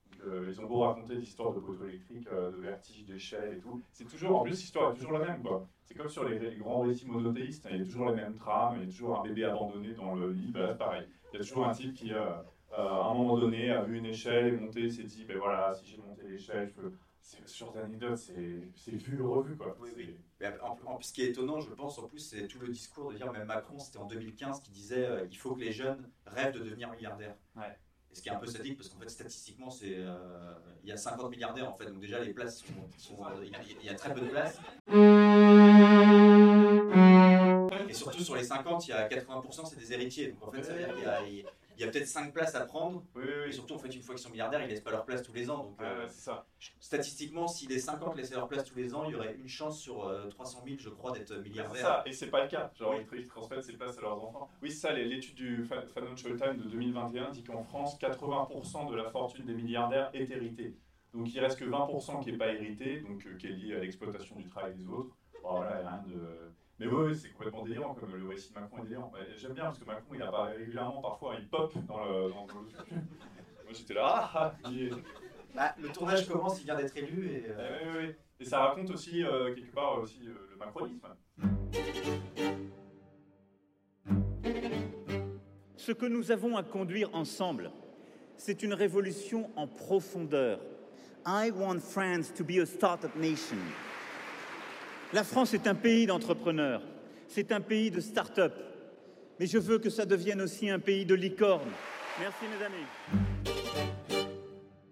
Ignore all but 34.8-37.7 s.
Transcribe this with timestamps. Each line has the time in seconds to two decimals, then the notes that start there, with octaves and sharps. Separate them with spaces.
34.92 G#3
36.92 F#3